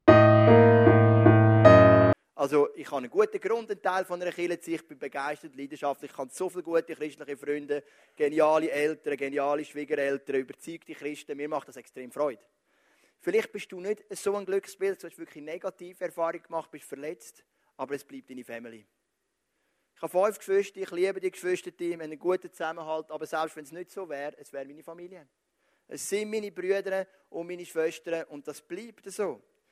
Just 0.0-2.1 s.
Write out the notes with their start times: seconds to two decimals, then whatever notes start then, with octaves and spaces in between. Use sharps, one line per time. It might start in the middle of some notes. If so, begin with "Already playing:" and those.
0.08 A2 D#5
0.47 A#3
0.86 A2
1.25 A2
1.65 F#2 D#5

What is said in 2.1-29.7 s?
Also ich habe einen guten Grund, ein Teil von einer Kirche zu. Ich bin begeistert, leidenschaftlich. Ich habe so viele gute christliche Freunde, geniale Eltern, geniale Schwiegereltern, überzeugte Christen. Mir macht das extrem Freude. Vielleicht bist du nicht so ein Glücksbild, du hast wirklich negative Erfahrungen gemacht, bist verletzt, aber es bleibt deine Family. Ich habe fünf Geschwister, ich liebe die Geschwister, wir haben einen guten Zusammenhalt, aber selbst wenn es nicht so wäre, es wäre meine Familie. Es sind meine Brüder und meine Schwestern und das bleibt so.